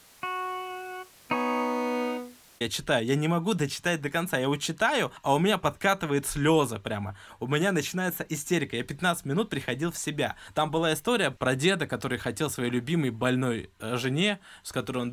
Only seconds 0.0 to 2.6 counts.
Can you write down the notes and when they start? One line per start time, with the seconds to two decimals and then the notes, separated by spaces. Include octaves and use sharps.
0.23 F#4
1.31 B3 D#4 C#5 G#5